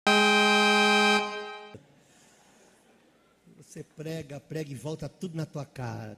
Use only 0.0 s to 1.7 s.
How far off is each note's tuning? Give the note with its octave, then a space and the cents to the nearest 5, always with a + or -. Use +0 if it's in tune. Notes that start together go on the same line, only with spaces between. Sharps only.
G#3 +10 G5 +0 D#6 +40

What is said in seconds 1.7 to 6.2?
Você prega, prega e volta tudo na tua cara.